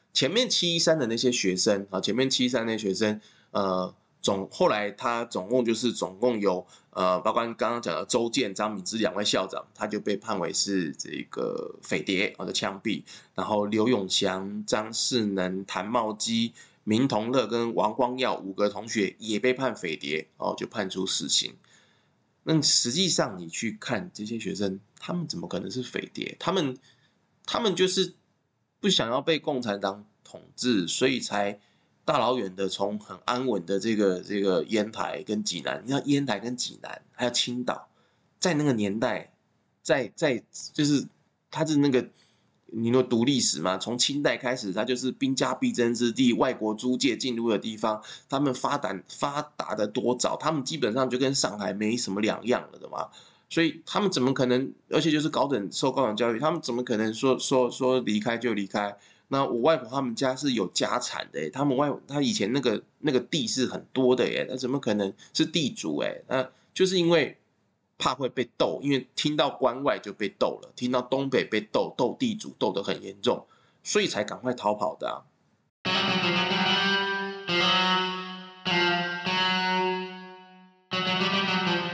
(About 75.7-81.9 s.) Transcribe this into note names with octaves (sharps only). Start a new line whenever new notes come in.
F#3
G3
F#3
F3
F#3
G3
F#3
G3
F3
F#3
F#3
F3
F#3
F#3
F#3
G3
G3
F#3
F3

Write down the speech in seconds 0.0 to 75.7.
前面七一三的那些学生啊，前面七一三那些学生，呃。总后来他总共就是总共有呃，包括刚刚讲的周建、张敏之两位校长，他就被判为是这个匪谍或者枪毙。然后刘永祥、张世能、谭茂基、明同乐跟王光耀五个同学也被判匪谍，哦，就判处死刑。那实际上你去看这些学生，他们怎么可能是匪谍？他们他们就是不想要被共产党统治，所以才。大老远的从很安稳的这个这个烟台跟济南，你看烟台跟济南还有青岛，在那个年代，在在就是它是那个你说读历史嘛，从清代开始，它就是兵家必争之地，外国租界进入的地方，他们发展发达的多早，他们基本上就跟上海没什么两样了的嘛，所以他们怎么可能？而且就是高等受高等教育，他们怎么可能说说说离开就离开？那我外婆他们家是有家产的，他们外他以前那个那个地是很多的耶，那怎么可能是地主诶？那就是因为怕会被斗，因为听到关外就被斗了，听到东北被斗，斗地主斗得很严重，所以才赶快逃跑的。